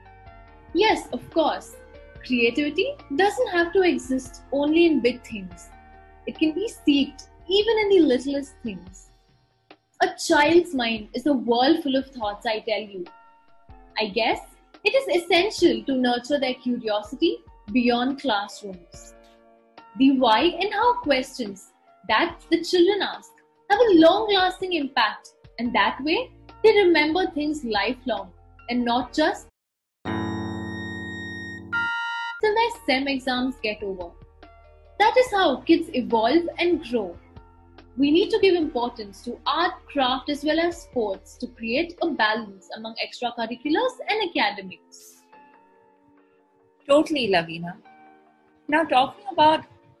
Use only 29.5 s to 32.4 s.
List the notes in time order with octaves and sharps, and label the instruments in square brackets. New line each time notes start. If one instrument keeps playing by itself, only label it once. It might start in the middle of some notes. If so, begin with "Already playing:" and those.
[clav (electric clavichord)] F#2 A2 [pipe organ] A#6
[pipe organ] A#5 B5 [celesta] F6